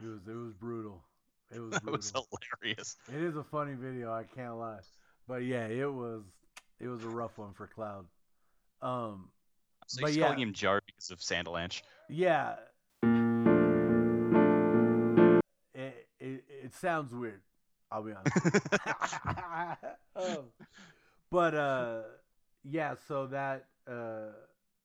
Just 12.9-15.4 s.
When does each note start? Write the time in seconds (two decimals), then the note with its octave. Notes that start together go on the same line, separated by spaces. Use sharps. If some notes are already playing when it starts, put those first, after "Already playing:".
13.03 A#2
13.46 F3 A3 D4
13.88 A#2
14.32 F3 A3 D4
14.74 A#2
15.17 F3 A3 D4